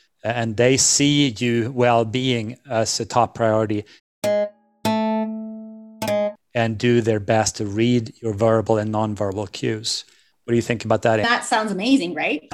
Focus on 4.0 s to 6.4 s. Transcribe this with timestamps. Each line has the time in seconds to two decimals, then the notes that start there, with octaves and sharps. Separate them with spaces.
4.24 G#3
4.85 A3
6.02 A3
6.07 G#3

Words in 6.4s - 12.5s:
and do their best to read your verbal and nonverbal cues. What do you think about that? That sounds amazing, right?